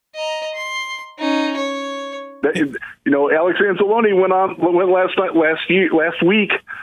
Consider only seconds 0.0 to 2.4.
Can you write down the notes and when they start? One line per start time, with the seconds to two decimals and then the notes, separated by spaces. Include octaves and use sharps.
0.15 D#5 A#5
0.54 C6
1.18 C#4 D#4
1.56 C#5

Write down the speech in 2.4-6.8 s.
That, you know, Alex Anzalone went on went last night, last year, last week,